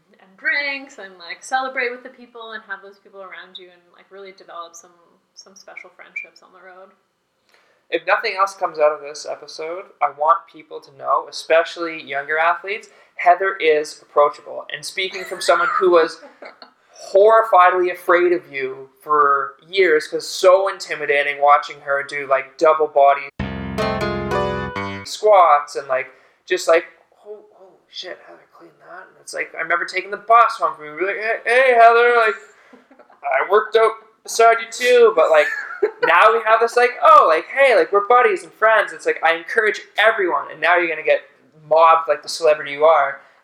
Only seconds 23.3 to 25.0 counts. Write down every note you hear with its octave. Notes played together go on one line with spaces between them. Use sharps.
C2 F2
A3 C4 A4 D#5
G#3 F4
F#4 G#4 B4 D5
G2 C#7